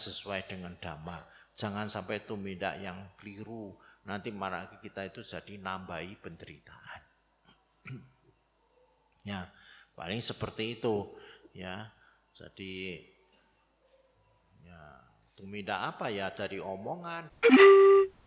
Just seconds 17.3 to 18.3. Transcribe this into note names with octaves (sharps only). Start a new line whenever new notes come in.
A#4
C4
G4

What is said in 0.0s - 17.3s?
sesuai dengan dhamma. Jangan sampai tumindak yang keliru, nanti marah kita itu jadi nambahi penderitaan. ya, paling seperti itu, ya. Jadi ya tumindak apa ya dari omongan,